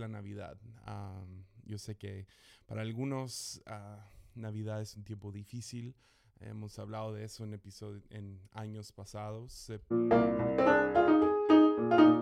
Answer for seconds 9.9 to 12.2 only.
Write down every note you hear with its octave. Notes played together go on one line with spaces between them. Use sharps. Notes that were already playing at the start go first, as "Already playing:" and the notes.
Already playing: A#2 F3
C2 A#3
C2
C4
D4 G#4
F4 G#4
D#4
G#4
D#4 G#4
A#2
F4
D#4
A#2